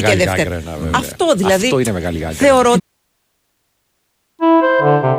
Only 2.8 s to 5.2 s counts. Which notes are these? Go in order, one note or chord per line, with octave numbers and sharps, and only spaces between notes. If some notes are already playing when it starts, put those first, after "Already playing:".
E4
C5
D3
C3